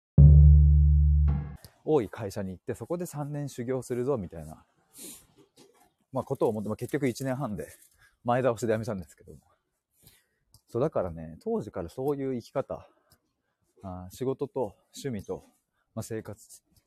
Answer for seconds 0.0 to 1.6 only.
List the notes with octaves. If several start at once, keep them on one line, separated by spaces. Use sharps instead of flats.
D2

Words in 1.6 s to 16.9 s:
多い会社に行って、そこで3年修行するぞみたいな、まあことを思って、まあ結局1年半で 前倒しで辞めたんですけども。そうだからね、当時からそういう生き方、あ仕事と趣味と、まあ、生活